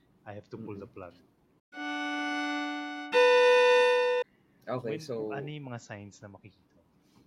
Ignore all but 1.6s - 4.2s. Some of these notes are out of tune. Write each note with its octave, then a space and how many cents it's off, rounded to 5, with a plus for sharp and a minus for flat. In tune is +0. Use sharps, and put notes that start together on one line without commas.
D4 -5 F#5 +0
B4 +0 A5 +45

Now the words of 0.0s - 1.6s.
I have to pull the plug.